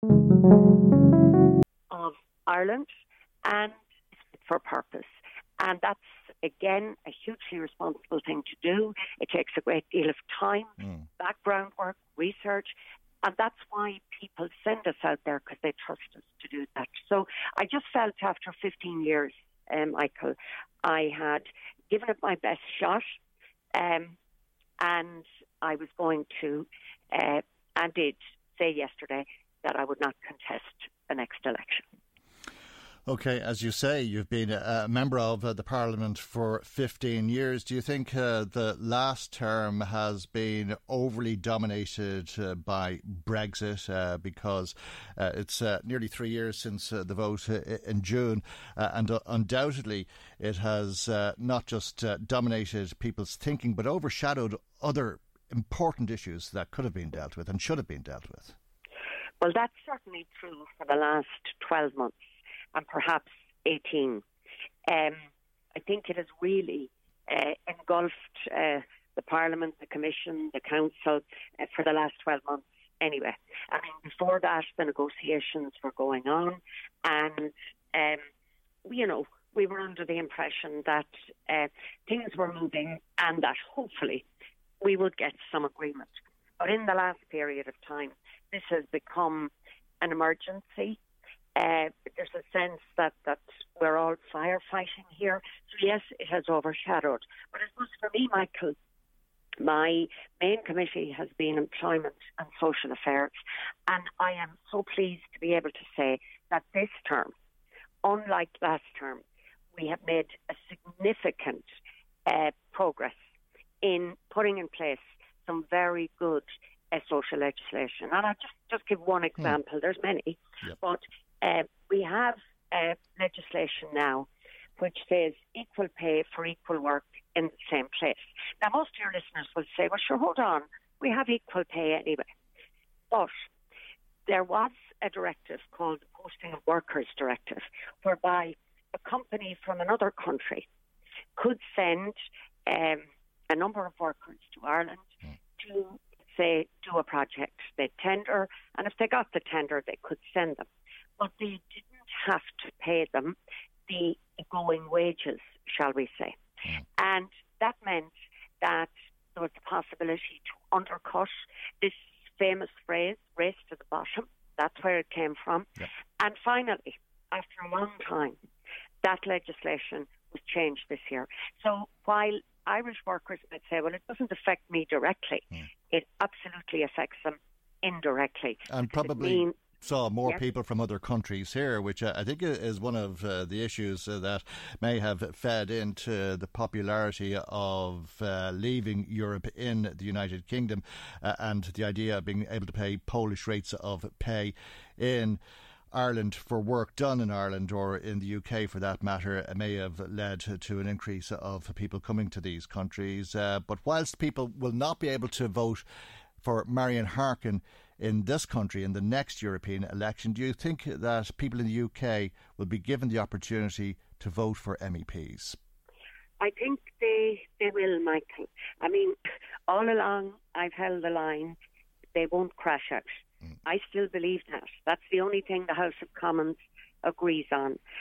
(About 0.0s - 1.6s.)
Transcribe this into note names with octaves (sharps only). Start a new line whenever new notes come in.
A3
F#2 C#3 E3 G#3
F#3
F#3
G#3
F#2 C#3 E3 C#4
E4
F#4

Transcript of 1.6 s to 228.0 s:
of Ireland and is fit for purpose. And that's, again, a hugely responsible thing to do. It takes a great deal of time, mm. background work, research, and that's why people send us out there because they trust us to do that. So I just felt after 15 years, um, Michael, I had given it my best shot. Um, and I was going to, uh, and did say yesterday that I would not contest the next election. Okay, as you say, you've been a, member of uh, the Parliament for 15 years. Do you think uh, the last term has been overly dominated uh, by Brexit uh, because uh, it's uh, nearly three years since the vote in June, and undoubtedly it has not just dominated people's thinking but overshadowed other important issues that could have been dealt with and should have been dealt with? Well, that's certainly true for the last 12 months and perhaps 18. Um, I think it has really uh, engulfed uh, the Parliament, the Commission, the Council uh, for the last 12 months anyway. I mean, before that, the negotiations were going on, and, um, you know, we were under the impression that uh, things were moving and that hopefully we would get some agreement. But in the last period of time, this has become an emergency uh, there's a sense that, that we're all firefighting here. So, yes, it has overshadowed. But I suppose for me, Michael, my main committee has been Employment and Social Affairs. And I am so pleased to be able to say that this term, unlike last term, we have made a significant uh, progress in putting in place some very good uh, social legislation. And I'll just, just give one hmm. example. Mm. There's many, yep. but uh, we have uh, legislation now which says equal pay for equal work in the same place. Now, most of your listeners will say, well, sure, hold on, we have equal pay anyway. But there was a directive called the Posting of Workers Directive, whereby a company from another country could send um, a number of workers to Ireland mm. to, say, do a project. They tender, and if they got the tender, they could send them but they didn't have to pay them the going wages, shall we say. Mm. And that meant that there was the possibility to undercut this famous phrase, race to the bottom. That's where it came from. And finally, after a long time, that legislation was changed this year. So while Irish workers might say, well, it doesn't affect me directly, mm. it absolutely affects them indirectly. And probably saw more yes. people from other countries here, which I think is one of uh, the issues uh, that may have fed into the popularity of uh, leaving Europe in the United Kingdom uh, and the idea of being able to pay Polish rates of pay in. Ireland for work done in Ireland or in the UK for that matter may have led to an increase of people coming to these countries. Uh, but whilst people will not be able to vote for Marian Harkin in this country in the next European election, do you think that people in the UK will be given the opportunity to vote for MEPs? I think they they will, Michael. I mean, all along I've held the line. They won't crash out. Mm. I still believe that. That's the only thing the House of Commons agrees on.